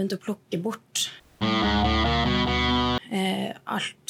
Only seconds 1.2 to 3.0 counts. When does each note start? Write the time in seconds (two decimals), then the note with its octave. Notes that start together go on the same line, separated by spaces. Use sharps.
1.42 A2 G3
1.62 D2 G#2
1.83 D2 A2
2.04 A#2 D3
2.25 B2 G3
2.46 D2 B2
2.68 B3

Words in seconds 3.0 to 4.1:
eh, alt